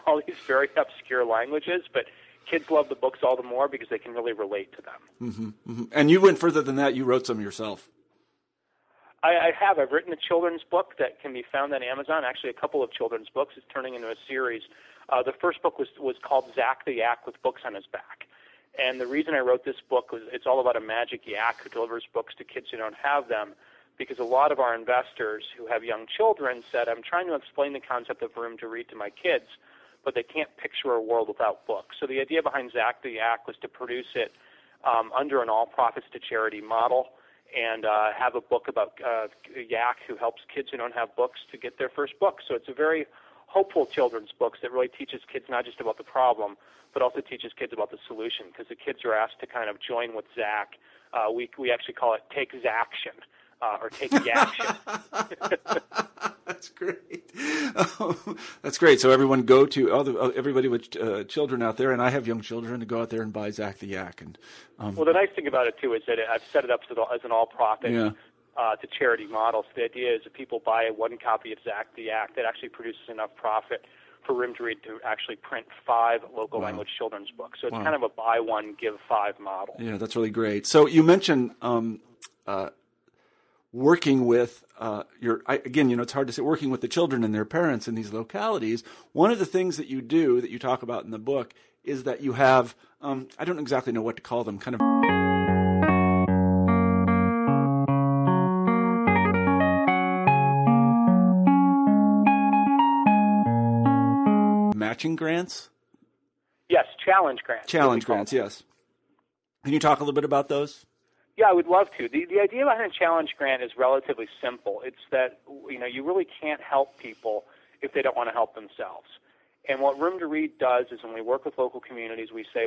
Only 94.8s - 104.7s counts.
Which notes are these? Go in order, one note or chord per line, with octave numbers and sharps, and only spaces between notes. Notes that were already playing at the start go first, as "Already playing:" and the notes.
Already playing: A#3 C#4
A#4
F#2 G#4
F#2
D#4
F#2 F#4
F#2
A#3
A#3
C#3
C#3
F#3
A#3
F#2 G#4
A#4
G#4
A#4
C#4
D#5
F#3 F#5
C#3 G#5
A#3
F#3
C#4
G#3
C#4 G#5
G#5
C#4
A#5
G#3 G#5
A#2
C#4
G#3